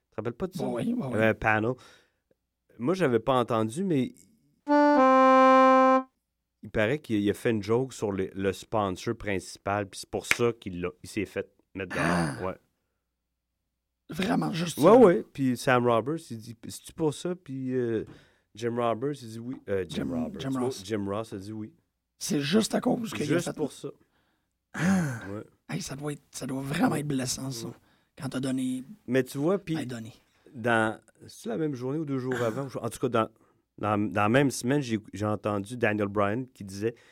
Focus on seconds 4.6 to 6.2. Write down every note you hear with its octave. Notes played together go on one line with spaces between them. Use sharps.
D4
C4